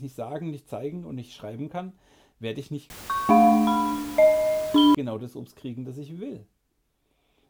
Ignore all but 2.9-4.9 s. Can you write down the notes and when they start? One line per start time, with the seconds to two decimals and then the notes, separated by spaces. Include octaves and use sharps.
3.10 C#6
3.29 A3 D4 F5
3.67 B5
4.18 D#5
4.74 D4 B5 G7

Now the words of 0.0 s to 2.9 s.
nicht sagen, nicht zeigen und nicht schreiben kann, werde ich nicht